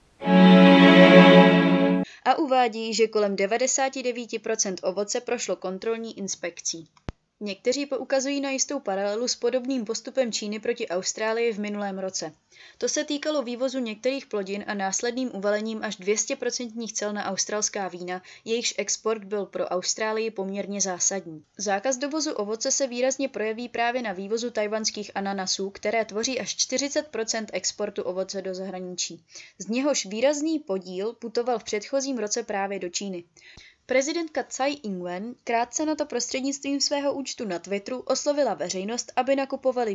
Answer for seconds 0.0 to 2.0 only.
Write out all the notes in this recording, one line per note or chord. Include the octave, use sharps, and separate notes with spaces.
F3 F#3 A3 C#4 E4